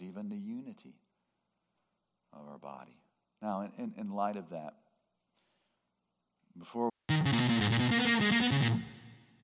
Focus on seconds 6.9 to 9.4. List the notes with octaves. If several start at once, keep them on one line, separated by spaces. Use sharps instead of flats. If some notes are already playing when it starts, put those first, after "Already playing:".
D#3
C#3
A#2
B2
A#2
G#2
A#2
B2
A#3
B3
A#3
G#3
A#3
B3
C#3
A#2